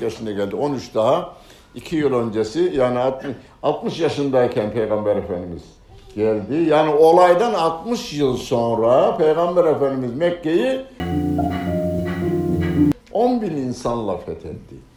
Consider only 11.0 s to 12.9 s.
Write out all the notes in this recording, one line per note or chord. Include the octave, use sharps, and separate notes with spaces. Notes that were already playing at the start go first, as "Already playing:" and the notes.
Already playing: F2 F#5
D3
F#2 F5
F3 D#5
F#2 F4
D#3 F4
F2
D3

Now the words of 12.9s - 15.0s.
10 bin insanla fethetti.